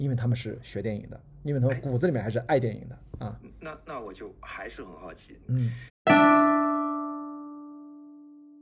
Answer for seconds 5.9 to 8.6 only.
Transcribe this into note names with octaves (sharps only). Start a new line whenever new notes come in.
D4 E5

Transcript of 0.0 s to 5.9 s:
因为他们是学电影的，因为他们骨子里面还是爱电影的啊。那那我就还是很好奇，嗯，